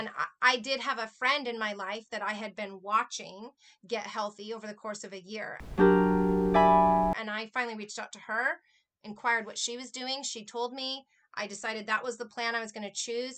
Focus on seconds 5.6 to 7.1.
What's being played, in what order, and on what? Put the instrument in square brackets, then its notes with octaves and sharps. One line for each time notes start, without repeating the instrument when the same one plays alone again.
[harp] F#3 D4 G4 A#4
D5 E5 G#5 B5